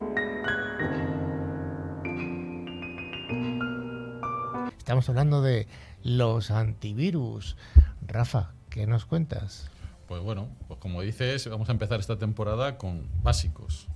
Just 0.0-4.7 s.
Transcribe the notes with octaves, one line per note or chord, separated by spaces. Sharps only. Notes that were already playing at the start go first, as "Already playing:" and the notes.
Already playing: D2 D3 G#3 B3
A#6
F#6
G#6
F#1 F2 D#3 A#6
F2 D3 F3 D7
D#7
F7
D#7
D#7
F7
B1 B2 A#3 D#7
F6
D6
B3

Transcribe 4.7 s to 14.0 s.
Estamos hablando de los antivirus. Rafa, ¿qué nos cuentas? Pues bueno, pues como dices, vamos a empezar esta temporada con básicos.